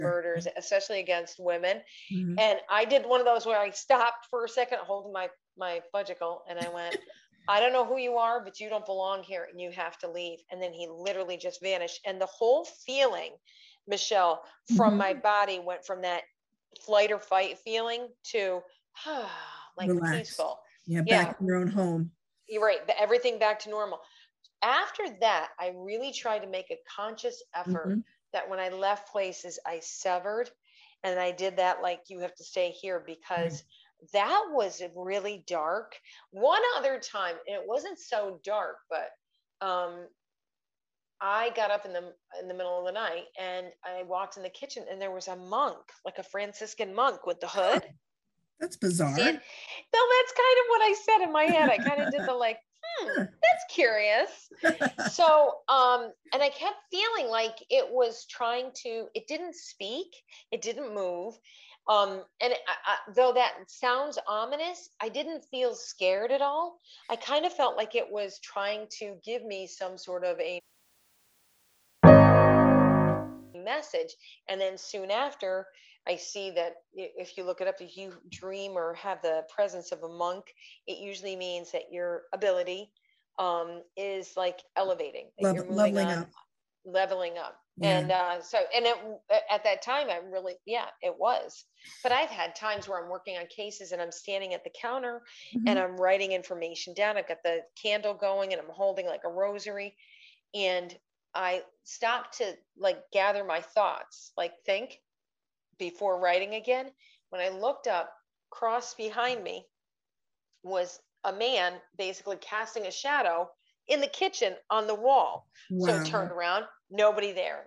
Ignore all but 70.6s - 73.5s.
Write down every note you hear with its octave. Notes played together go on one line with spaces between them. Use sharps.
G#1 C#5 D#5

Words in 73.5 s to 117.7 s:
message. And then soon after, I see that if you look it up, if you dream or have the presence of a monk, it usually means that your ability um, is like elevating, that you're moving leveling on, up. leveling up. Yeah. And uh, so, and it, at that time, I really, yeah, it was. But I've had times where I'm working on cases and I'm standing at the counter and Mhm. I'm writing information down. I've got the candle going and I'm holding like a rosary. And I stop to like gather my thoughts, like think before writing again. When I looked up, cross behind me was a man basically casting a shadow in the kitchen on the wall. So Wow. it turned around, nobody there.